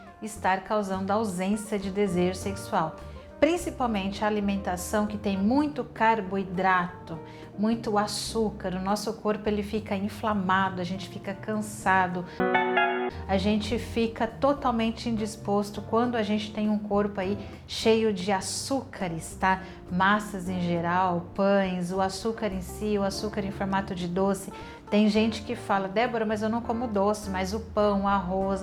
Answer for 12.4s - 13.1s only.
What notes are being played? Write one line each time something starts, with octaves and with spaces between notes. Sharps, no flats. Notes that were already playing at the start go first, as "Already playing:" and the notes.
Already playing: F#3 B3
F#5 A5
F5 G#5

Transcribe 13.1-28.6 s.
a gente fica totalmente indisposto quando a gente tem um corpo aí cheio de açúcares, tá? Massas em geral, pães, o açúcar em si, o açúcar em formato de doce. Tem gente que fala, Débora, mas eu não como doce, mas o pão, o arroz,